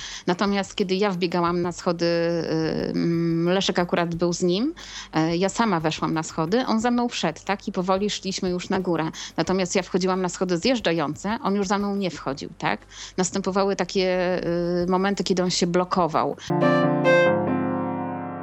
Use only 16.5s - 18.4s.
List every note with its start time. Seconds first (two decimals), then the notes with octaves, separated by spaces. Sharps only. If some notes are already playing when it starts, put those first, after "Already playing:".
Already playing: D3 F3
16.62 C4 D5
16.83 D3
17.03 F3 C5
17.26 G#2
17.47 C4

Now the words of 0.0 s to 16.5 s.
Natomiast kiedy ja wbiegałam na schody, Leszek akurat był z nim, e, ja sama weszłam na schody, on za mną wszedł, tak? I powoli szliśmy już na górę. Natomiast ja wchodziłam na schody zjeżdżające, on już za mną nie wchodził, tak? Następowały takie y, momenty, kiedy on się blokował.